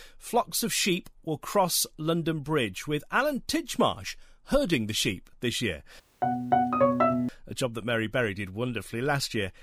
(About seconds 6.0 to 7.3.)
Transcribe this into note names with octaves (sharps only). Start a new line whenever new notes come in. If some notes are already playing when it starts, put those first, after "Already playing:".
B2 F#5
B2 F#5
D#6
B2 C#5 C#6
E5 E6
B2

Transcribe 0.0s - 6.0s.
flocks of sheep will cross London Bridge with Alan Titchmarsh herding the sheep this year.